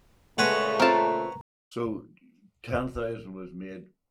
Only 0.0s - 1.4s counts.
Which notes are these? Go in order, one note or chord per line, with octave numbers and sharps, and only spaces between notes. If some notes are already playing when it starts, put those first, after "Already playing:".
A#2 C#3 G#3 A3 F#4 B4 C#5
C4 F4 A#4 A5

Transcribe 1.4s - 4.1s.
So ten thousand was made